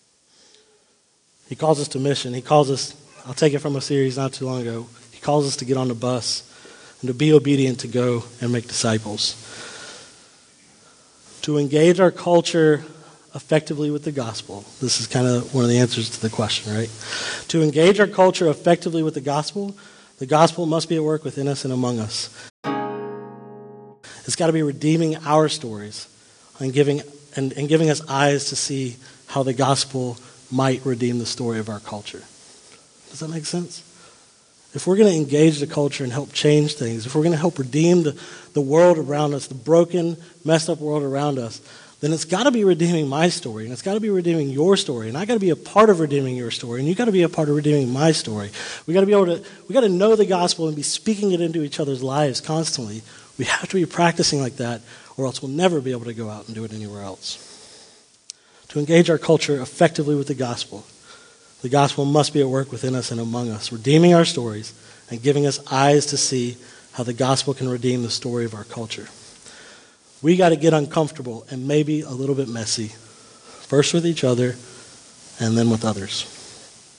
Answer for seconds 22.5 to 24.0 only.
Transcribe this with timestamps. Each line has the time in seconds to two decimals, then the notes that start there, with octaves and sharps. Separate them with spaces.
22.64 C3 G#3 A#3 C#4 D#4 G#4